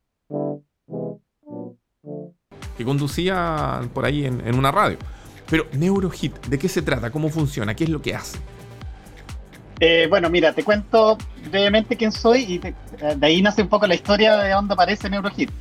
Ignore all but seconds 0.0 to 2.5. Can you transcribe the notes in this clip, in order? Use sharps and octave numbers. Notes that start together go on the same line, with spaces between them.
D3 G3 B3 E4
C3 E3 G#3 B3
A#2 F#3 B3 D4
D3 F3 A3